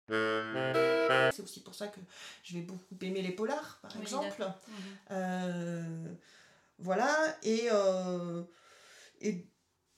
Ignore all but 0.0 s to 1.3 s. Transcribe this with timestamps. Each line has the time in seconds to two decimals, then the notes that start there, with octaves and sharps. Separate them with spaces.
0.11 A2
0.54 C3
0.74 E4 A#4
1.09 C3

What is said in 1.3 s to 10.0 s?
C'est aussi pour ça que je vais beaucoup aimer les polars, par Oui, exemple. voilà, et, et